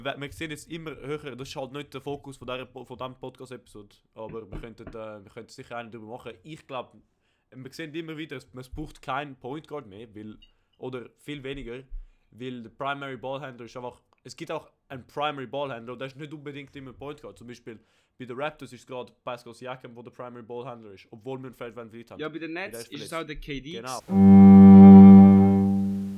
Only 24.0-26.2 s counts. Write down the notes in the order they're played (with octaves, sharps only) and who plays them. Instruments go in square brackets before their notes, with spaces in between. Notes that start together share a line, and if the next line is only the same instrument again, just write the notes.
[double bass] G2 G3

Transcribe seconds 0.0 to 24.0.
wir, wir sehen jetzt immer höher, das ist halt nicht der Fokus von, dieser, von diesem Podcast-Episode, aber wir könnten, äh, wir könnten sicher einen darüber machen. Ich glaube, wir sehen immer wieder, es, es braucht keinen Point Guard mehr, weil, oder viel weniger, weil der Primary Ballhändler ist einfach, es gibt auch einen Primary Ballhändler und der ist nicht unbedingt immer ein Point Guard. Zum Beispiel bei den Raptors ist es gerade Pascal Siakam, der der Primary Ballhändler ist, obwohl wir einen Van Vliet haben. Ja, bei den Nets ist es auch der KD Genau.